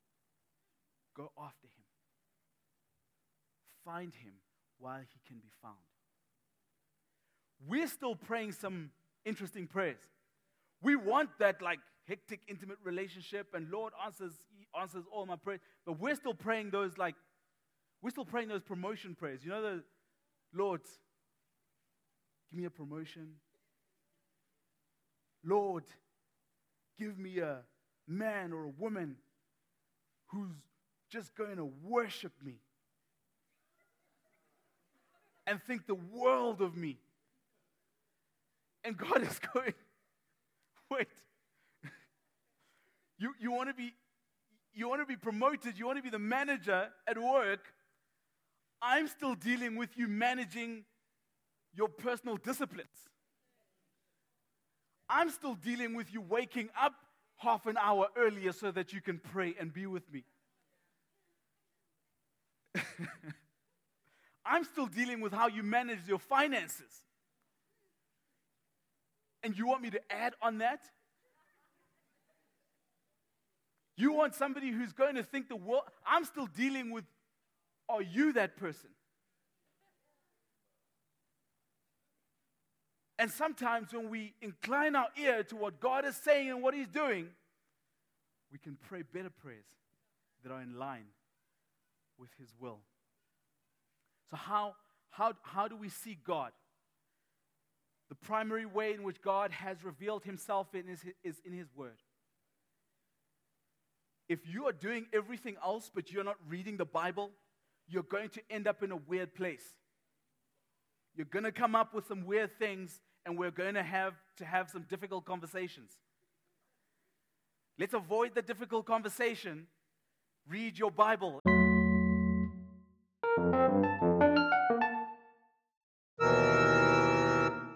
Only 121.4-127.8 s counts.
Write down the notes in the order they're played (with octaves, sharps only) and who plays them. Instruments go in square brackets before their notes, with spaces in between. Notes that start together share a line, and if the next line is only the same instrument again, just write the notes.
[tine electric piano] E2 F#3 A3 C6 B6
A#4
F2
C4
G2
A5
F2
D4
F6
F#5
A#3
A5
[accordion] D#2 B2 E3 A#4 E6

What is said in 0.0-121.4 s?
Go after him. Find him while he can be found. We're still praying some interesting prayers. We want that like hectic, intimate relationship, and Lord answers answers all my prayers. But we're still praying those like we're still praying those promotion prayers. You know the Lord, Give me a promotion. Lord, give me a man or a woman who's just going to worship me and think the world of me. And God is going, wait. You, you want to be you want to be promoted, you want to be the manager at work. I'm still dealing with you managing your personal disciplines. I'm still dealing with you waking up half an hour earlier so that you can pray and be with me. I'm still dealing with how you manage your finances. And you want me to add on that? You want somebody who's going to think the world, I'm still dealing with, are you that person? And sometimes when we incline our ear to what God is saying and what He's doing, we can pray better prayers that are in line with His will. So, how, how, how do we see God? The primary way in which God has revealed Himself in is, is in His Word. If you are doing everything else but you're not reading the Bible, you're going to end up in a weird place. You're going to come up with some weird things, and we're going to have to have some difficult conversations. Let's avoid the difficult conversation. Read your Bible.